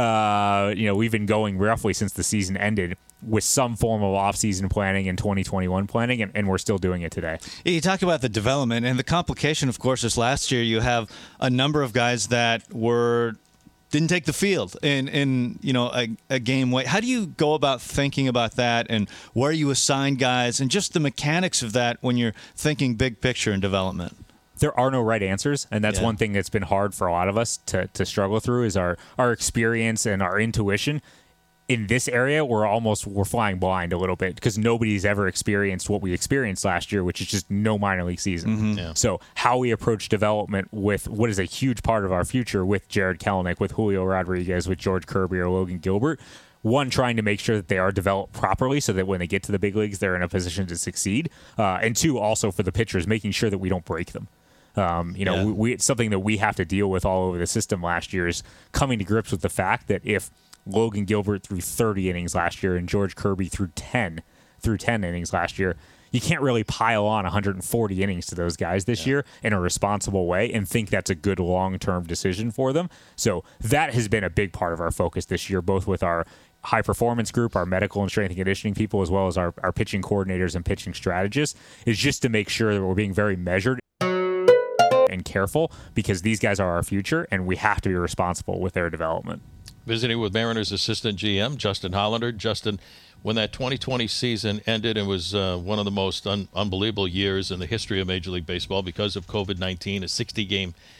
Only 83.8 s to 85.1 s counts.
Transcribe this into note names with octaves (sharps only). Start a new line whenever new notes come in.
F#3
B4
F5
C4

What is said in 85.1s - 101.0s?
and careful because these guys are our future and we have to be responsible with their development. Visiting with Mariners assistant GM Justin Hollander. Justin, when that 2020 season ended, it was uh, one of the most un- unbelievable years in the history of Major League Baseball because of COVID 19, a 60 game